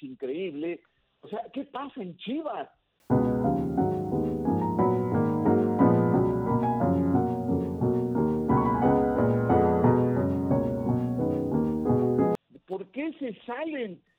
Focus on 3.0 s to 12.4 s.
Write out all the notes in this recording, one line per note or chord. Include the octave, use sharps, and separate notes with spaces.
C#2 B2 G#3 B3
D#2 C#3 F3 F5
G#2 D#3 F#3 F#5
D#2 D#3 G#3 B3
G#2 F3 A#3 G#5
A#5
A#2 F#3 B3 B5
G#2 D#3 A#3
G#2 F#3 A#3 A#5
A#2 F3 G#3 B3 B5
C#2 B2 F#3
B2 A#3 B5
G#5
F#2 C#3 F3 F5
B2 F#3 A#3 F#5
F2 C#3 F#3 A#3
B2 F#3 A#3
D#2 D#3 A#3
C#2 B2 F#3 A#3 B5
C#6
B5
G#5
C#2 C#3 G#3 B3 F#5
A#2 G#3 B3
F2 F3 G#3 B3 F#5
B2 G#3 B3 A#5
F#2 C#3 G#3
C#2 B2 A#3 C#5
B2 F#3 A#3
F#2 D#3 G#3 B3 B4
D#2 D#3 A#3
B2 G#3 B3 G#4
F#4
F3 G#3 B3 G#4